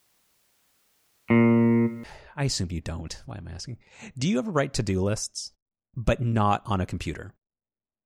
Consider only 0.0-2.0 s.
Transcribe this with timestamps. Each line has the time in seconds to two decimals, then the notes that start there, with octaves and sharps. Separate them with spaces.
1.30 A#2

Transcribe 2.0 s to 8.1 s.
I assume you don't. Why am I asking? Do you ever write to do lists, but not on a computer?